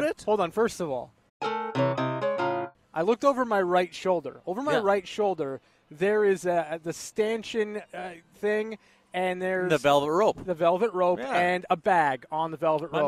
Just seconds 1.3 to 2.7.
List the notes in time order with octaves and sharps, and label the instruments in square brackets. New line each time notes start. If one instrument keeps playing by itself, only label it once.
[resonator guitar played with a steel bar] A3 A4 A#4 G#5
C3 E3 C#5
C3 E4 D#5
G#3 C#5
A2 C#3 F4 A#5